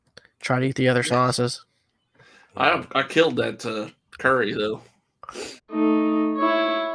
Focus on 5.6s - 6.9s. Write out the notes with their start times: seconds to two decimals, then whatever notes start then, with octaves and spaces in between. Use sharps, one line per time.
5.71 A3 D#4
6.38 E4 C#5